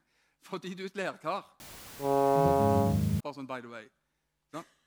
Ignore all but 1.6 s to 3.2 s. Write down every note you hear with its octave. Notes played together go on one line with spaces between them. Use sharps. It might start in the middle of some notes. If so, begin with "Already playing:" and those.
C#3
D#3
F2 F3
G#2 G#3
F#2 F#3
D#2 D#3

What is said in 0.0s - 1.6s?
Fordi du er et lærkar.